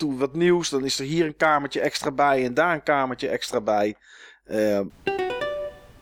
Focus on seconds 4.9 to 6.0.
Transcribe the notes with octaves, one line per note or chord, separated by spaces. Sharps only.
G4
F#4
B4
D5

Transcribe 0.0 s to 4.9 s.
toe wat nieuws. Dan is er hier een kamertje extra bij en daar een kamertje extra bij. Uh,